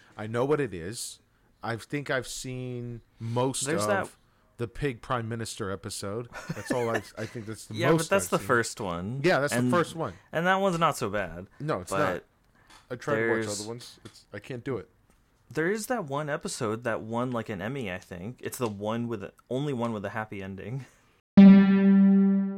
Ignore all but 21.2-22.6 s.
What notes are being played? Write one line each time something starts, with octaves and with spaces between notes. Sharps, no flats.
G3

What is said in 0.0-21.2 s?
I know what it is. I think I've seen most There's of that- the pig prime minister episode. That's all I. I think that's the yeah most. but that's I've the seen. first one Yeah, that's And- the first one. and that one's not so bad No, it's but not. I tried to watch there's- other ones. It's. I can't do it. there is that one episode that won like an emmy i think it's the one with the only one with a happy ending